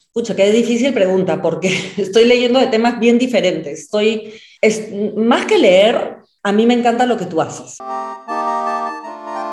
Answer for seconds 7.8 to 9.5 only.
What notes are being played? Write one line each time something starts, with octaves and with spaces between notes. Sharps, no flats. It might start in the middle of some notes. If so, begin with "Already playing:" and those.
Already playing: A3 C4 G4
A#5
A#3 D#4 G4 A5
A#5
A5
A5
A3 D4 F4 A#5
A#5
G5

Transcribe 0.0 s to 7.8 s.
Pucha, qué difícil pregunta, porque estoy leyendo de temas bien diferentes. Estoy, es, más que leer, a mí me encanta lo que tú haces.